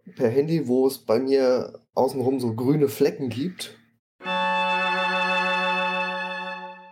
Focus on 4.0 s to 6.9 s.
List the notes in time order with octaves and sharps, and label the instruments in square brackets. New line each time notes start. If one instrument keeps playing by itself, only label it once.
[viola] F#3 A5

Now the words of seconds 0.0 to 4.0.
per Handy, wo es bei mir außenrum so grüne Flecken gibt